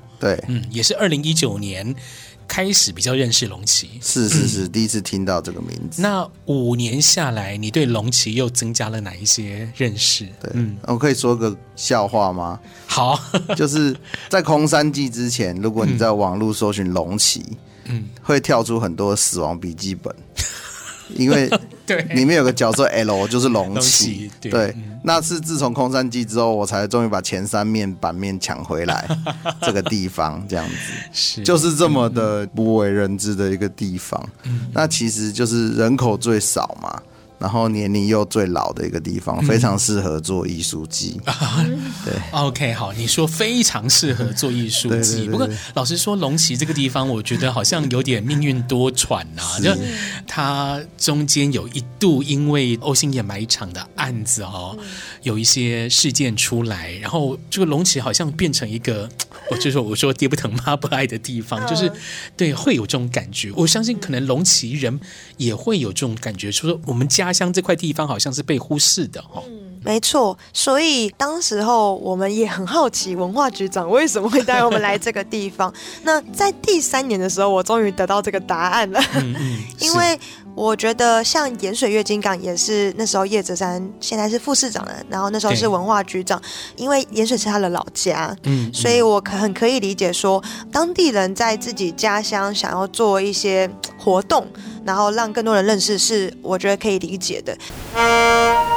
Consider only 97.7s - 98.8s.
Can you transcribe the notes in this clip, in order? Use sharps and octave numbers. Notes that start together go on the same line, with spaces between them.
A#3 A#4 D#5 A#5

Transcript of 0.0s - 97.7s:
对，嗯，也是二零一九年开始比较认识龙崎。是是是，嗯、第一次听到这个名字。那五年下来，你对龙崎又增加了哪一些认识？对，嗯，我可以说个笑话吗？好，就是在空山记之前，如果你在网络搜寻龙崎，嗯，会跳出很多死亡笔记本。因为 对里面有个角色 L 就是龙骑，对，那是自从空山记之后，我才终于把前三面版面抢回来。这个地方这样子，是就是这么的不为人知的一个地方。嗯、那其实就是人口最少嘛。然后年龄又最老的一个地方，非常适合做艺术季。对，OK，好，你说非常适合做艺术季。不过老实说，龙崎这个地方，我觉得好像有点命运多舛呐。就它中间有一度因为欧星野埋场的案子哦，有一些事件出来，然后这个龙崎好像变成一个，我就说我说爹不疼妈不爱的地方，就是对，会有这种感觉。我相信可能龙崎人也会有这种感觉，说我们家。像这块地方好像是被忽视的哦。嗯，没错，所以当时候我们也很好奇，文化局长为什么会带我们来这个地方。那在第三年的时候，我终于得到这个答案了。嗯嗯， 因为我觉得像盐水月津港也是那时候叶泽山现在是副市长了，然后那时候是文化局长，因为盐水是他的老家，嗯，所以我可很可以理解说，当地人在自己家乡想要做一些活动。然后让更多人认识，是我觉得可以理解的。